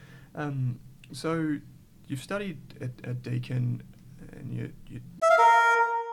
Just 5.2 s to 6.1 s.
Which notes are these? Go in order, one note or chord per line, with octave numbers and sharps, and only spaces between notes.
E5
F5
A#4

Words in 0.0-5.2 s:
Um, so you've studied at, at Deakin. And you, you,